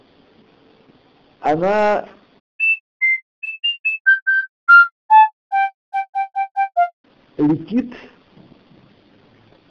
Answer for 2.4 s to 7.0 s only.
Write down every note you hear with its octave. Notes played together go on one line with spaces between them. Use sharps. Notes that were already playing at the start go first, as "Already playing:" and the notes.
E7
C7
E7
F7
E7
G6
G6
F6
A5
G5
G5
G5
G5
G5
F5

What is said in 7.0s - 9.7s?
летит